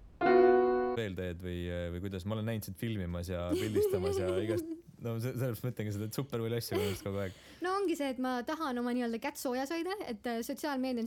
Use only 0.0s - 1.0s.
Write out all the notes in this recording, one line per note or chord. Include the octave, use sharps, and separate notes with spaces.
F4
B3 F#4